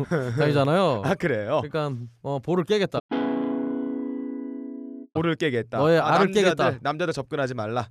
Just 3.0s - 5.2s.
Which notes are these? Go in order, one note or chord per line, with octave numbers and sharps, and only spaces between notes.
B3 C#4 E4 G#4 B4